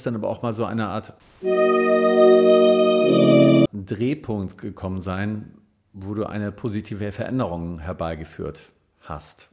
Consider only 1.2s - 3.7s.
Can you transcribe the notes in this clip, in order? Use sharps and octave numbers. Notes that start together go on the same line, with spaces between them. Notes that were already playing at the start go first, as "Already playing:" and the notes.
F#3 A#3 D#4 F#4 D#5
C#3 F3 A3 C4 E4 D5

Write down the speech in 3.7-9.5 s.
Drehpunkt gekommen sein, wo du eine positive Veränderung herbeigeführt hast.